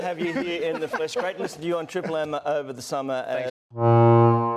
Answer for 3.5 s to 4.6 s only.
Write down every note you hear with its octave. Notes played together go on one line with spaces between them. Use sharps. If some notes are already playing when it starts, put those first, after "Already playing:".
A#2